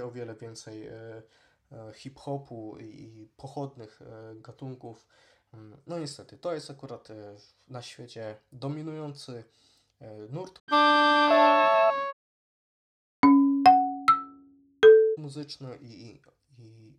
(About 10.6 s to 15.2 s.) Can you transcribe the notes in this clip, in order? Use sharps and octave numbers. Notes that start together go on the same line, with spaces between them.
D4 D6 G6
C#5 E5 A5
C#4
F#5
E6
A4